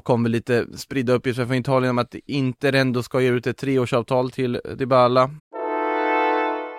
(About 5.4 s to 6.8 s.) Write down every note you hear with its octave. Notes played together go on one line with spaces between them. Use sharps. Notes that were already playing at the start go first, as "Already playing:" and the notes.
D#4 F4 F#4 A4 B4 E5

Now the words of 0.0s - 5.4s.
kom väl lite spridda uppgifter från Italien om att Inter ändå ska ge ut ett treårsavtal till Dybala,